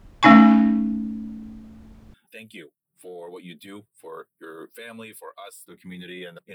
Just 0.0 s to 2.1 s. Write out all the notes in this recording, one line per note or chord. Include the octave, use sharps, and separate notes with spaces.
A3 C#4 D#4 G#5 C#6